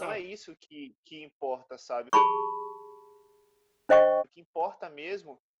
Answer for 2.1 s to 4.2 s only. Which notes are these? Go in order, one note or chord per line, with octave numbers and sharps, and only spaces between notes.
G4 G#4 A5 B5 C#6
D4 C5 D#5 G5 C#6